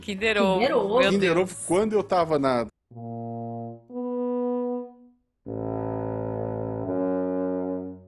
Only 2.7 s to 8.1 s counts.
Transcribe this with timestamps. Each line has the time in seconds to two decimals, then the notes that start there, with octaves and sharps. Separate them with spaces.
2.92 A#2
3.91 B3
5.47 A1
6.86 F#2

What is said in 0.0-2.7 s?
Kinder Ovo. Kinder Ovo. Kinder Ovo, quando eu tava na.